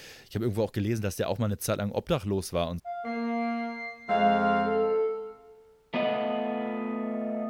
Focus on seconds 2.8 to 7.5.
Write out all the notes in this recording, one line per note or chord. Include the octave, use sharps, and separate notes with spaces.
F5
A#3 C7
F2 G#3 C4 F5
A4
A3 B3 F4 D#5 F#5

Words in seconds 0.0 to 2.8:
ich habe irgendwo auch gelesen, dass der auch mal eine Zeit lang obdachlos war und